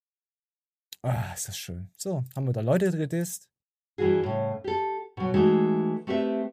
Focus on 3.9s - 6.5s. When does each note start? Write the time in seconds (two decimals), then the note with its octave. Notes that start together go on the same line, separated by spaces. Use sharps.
3.98 G2 E3 F4 F#4 G#4
4.23 A2 C#3
4.64 G4 A4
5.17 B2 F#3
5.34 E3 G#3 A3 D#4 F#4
6.07 A3 C4 G4 B4 E5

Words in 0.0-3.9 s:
Ah, ist das schön. So, haben wir da Leute gedisst.